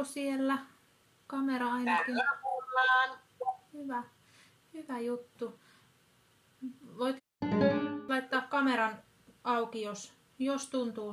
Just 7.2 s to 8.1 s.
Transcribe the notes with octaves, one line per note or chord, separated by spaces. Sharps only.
D4
G#3
C#4
D4